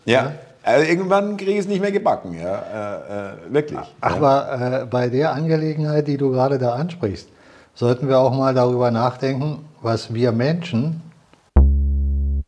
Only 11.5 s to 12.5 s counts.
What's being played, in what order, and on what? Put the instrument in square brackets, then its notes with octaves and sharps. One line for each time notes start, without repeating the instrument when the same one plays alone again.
[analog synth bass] C#2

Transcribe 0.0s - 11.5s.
ja? Also irgendwann kriege ich es nicht mehr gebacken, ja, äh, äh, wirklich. Aber äh, bei der Angelegenheit, die du gerade da ansprichst, sollten wir auch mal darüber nachdenken, was wir Menschen,